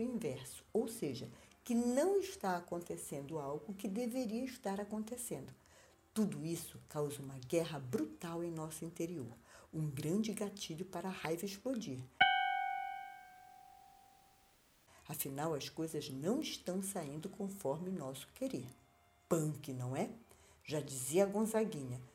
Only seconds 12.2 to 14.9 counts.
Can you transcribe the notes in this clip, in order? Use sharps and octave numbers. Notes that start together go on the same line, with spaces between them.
F#5 G5